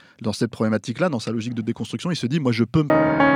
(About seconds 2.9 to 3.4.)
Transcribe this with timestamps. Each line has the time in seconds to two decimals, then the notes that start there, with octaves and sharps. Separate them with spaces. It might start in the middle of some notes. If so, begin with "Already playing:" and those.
Already playing: F1 D#2 D#3 C#4 D#4
3.20 C#4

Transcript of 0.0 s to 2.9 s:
dans cette problématique-là, dans sa logique de déconstruction, il se dit, moi, je peux me